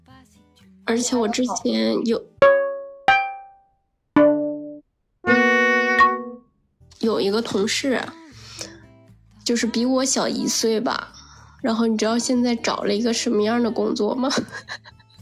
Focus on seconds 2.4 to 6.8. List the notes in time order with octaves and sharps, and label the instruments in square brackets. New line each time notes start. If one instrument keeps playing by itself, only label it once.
[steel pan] C#5
G5
D4
[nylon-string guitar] A#3 B3 [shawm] F#4
[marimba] C#6 A#6